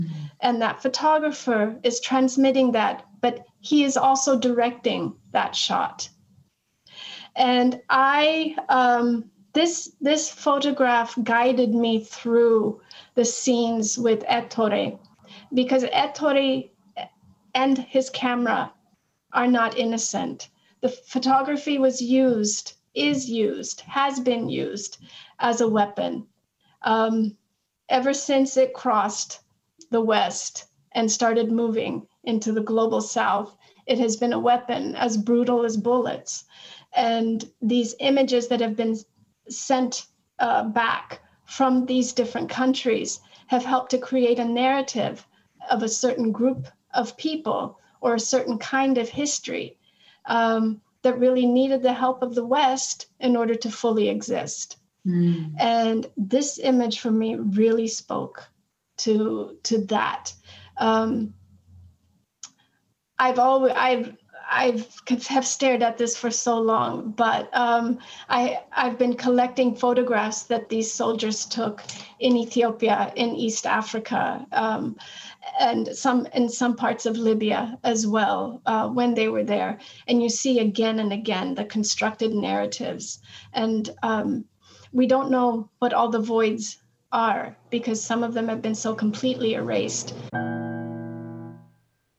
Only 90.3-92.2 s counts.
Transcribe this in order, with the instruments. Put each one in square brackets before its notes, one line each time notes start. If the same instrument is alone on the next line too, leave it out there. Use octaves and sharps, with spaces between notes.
[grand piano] A#2 E3 F#5 G6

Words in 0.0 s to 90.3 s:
Mm-hmm. And that photographer is transmitting that, but he is also directing that shot. And I, um, this this photograph guided me through the scenes with Ettore, because Ettore and his camera are not innocent the photography was used, is used, has been used as a weapon um, ever since it crossed the West and started moving into the global South. It has been a weapon as brutal as bullets. And these images that have been sent uh, back from these different countries have helped to create a narrative of a certain group of people or a certain kind of history um, that really needed the help of the West in order to fully exist. Mm. And this image for me really spoke to to that. Um, I've always I've I've have stared at this for so long, but um, I I've been collecting photographs that these soldiers took in Ethiopia, in East Africa, um, and some in some parts of Libya as well uh, when they were there. And you see again and again the constructed narratives, and um, we don't know what all the voids are because some of them have been so completely erased.